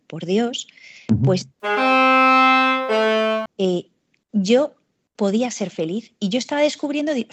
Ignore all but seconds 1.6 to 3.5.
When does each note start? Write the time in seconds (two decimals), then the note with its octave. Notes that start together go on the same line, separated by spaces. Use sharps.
1.63 G#3
1.76 C4
2.89 A3